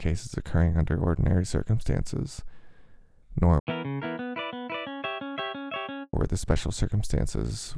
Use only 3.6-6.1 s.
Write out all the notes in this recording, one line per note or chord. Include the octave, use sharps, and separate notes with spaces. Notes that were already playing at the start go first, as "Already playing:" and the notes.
E3 B3 E4 A#4
C#3
E3 B3 E4 A#4
B3
E4 B4 D5
B3
E4 B4 D5
C#4
G4 C#5 E5
C#4
G4 C#5 E5
C#4
G4 C#5 E5
C#4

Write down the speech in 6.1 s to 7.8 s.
were the special circumstances